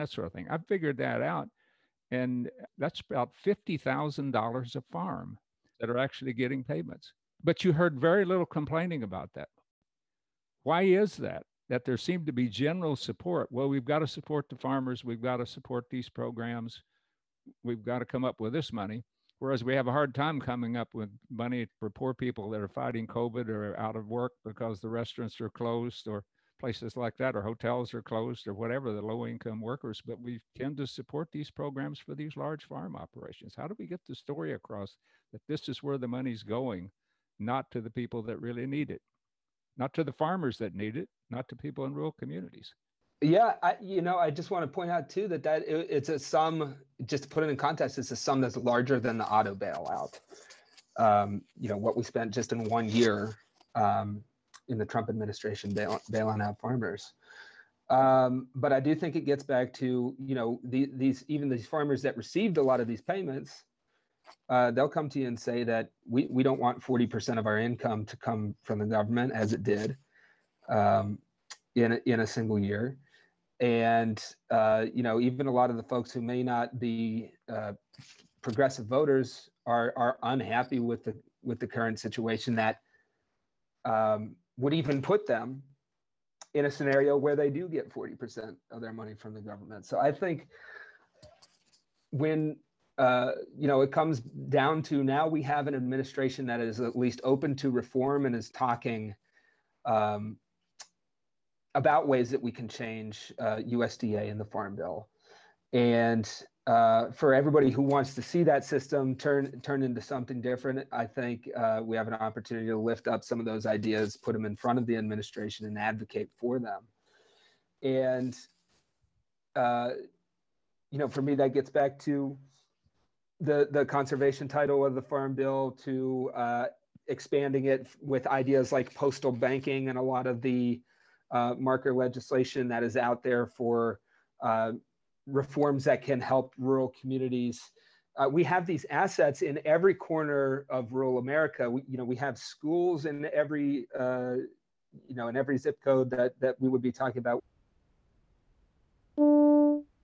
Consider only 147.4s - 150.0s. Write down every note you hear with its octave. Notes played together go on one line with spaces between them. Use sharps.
D4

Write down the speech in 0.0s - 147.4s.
that sort of thing. I figured that out. And that's about $50,000 a farm that are actually getting payments. But you heard very little complaining about that. Why is that? That there seemed to be general support. Well, we've got to support the farmers. We've got to support these programs. We've got to come up with this money. Whereas we have a hard time coming up with money for poor people that are fighting COVID or out of work because the restaurants are closed or places like that or hotels are closed or whatever the low income workers but we tend to support these programs for these large farm operations how do we get the story across that this is where the money's going not to the people that really need it not to the farmers that need it not to people in rural communities yeah, I, you know, I just want to point out too that that it, it's a sum. Just to put it in context, it's a sum that's larger than the auto bailout. Um, you know, what we spent just in one year um, in the Trump administration bail, bailing out farmers. Um, but I do think it gets back to you know the, these even these farmers that received a lot of these payments. Uh, they'll come to you and say that we, we don't want 40% of our income to come from the government as it did um, in, a, in a single year and uh, you know even a lot of the folks who may not be uh, progressive voters are are unhappy with the with the current situation that um, would even put them in a scenario where they do get 40% of their money from the government so i think when uh, you know it comes down to now we have an administration that is at least open to reform and is talking um, about ways that we can change uh, USDA and the Farm Bill. And uh, for everybody who wants to see that system turn turn into something different, I think uh, we have an opportunity to lift up some of those ideas, put them in front of the administration, and advocate for them. And uh, you know, for me, that gets back to the the conservation title of the Farm Bill, to uh, expanding it with ideas like postal banking and a lot of the uh, marker legislation that is out there for uh, reforms that can help rural communities. Uh, we have these assets in every corner of rural America. We, you know, we have schools in every, uh, you know, in every zip code that that we would be talking about.